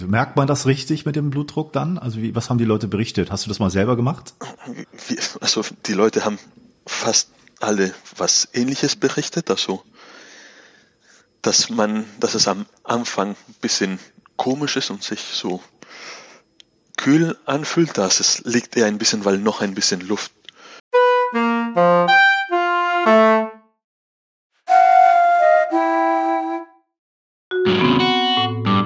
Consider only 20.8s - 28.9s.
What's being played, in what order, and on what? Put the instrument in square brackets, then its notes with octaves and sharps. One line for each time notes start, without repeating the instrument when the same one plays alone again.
[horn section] B4
A#3
F3
G5
F4
A3
[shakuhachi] F5 [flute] F#5
[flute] D#5
[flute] E4 [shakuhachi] G5
[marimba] F#4
[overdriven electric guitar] G#2 F#3
[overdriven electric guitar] E2 C#3 [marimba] B3 C4
[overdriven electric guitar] F#4
[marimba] A2
[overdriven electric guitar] G2 [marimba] D6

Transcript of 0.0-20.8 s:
Äh, Merkt man das richtig mit dem Blutdruck dann? Also wie, was haben die Leute berichtet? Hast du das mal selber gemacht? Also die Leute haben fast alle was Ähnliches berichtet. Also dass man, dass es am Anfang ein bisschen komisch ist und sich so kühl anfühlt. Das es liegt eher ein bisschen, weil noch ein bisschen Luft